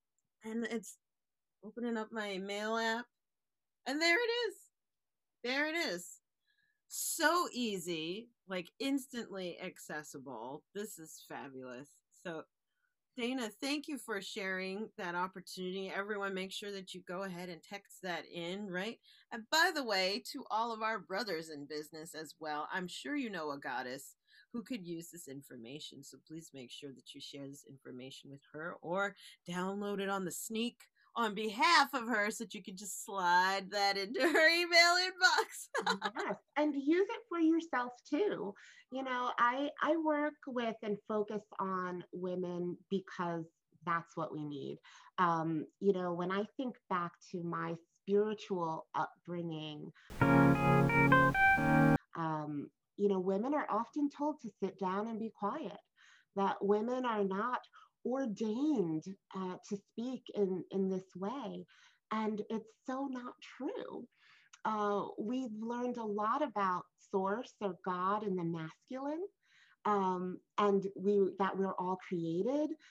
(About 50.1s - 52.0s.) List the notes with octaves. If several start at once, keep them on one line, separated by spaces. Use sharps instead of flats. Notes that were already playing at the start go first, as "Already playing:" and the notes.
C#3 F3 A#3 C#4 A#4
G#4
A#4
C5
G5
D#3 A#3 C#4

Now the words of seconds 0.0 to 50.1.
And it's opening up my mail app. And there it is. There it is so easy, like instantly accessible. This is fabulous. So, Dana, thank you for sharing that opportunity. Everyone, make sure that you go ahead and text that in, right? And by the way, to all of our brothers in business as well, I'm sure you know a goddess who could use this information. So please make sure that you share this information with her or download it on the sneak on behalf of her so that you could just slide that into her email inbox. yes, and use it for yourself too. You know, I I work with and focus on women because that's what we need. Um, you know, when I think back to my spiritual upbringing,